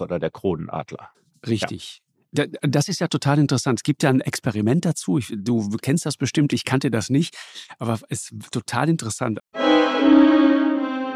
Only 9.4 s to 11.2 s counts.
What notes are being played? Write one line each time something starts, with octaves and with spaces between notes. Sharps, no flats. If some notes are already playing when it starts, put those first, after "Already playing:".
C4 D#4 B4 C#5 E5 G#5
C#4 D#4 E4
C4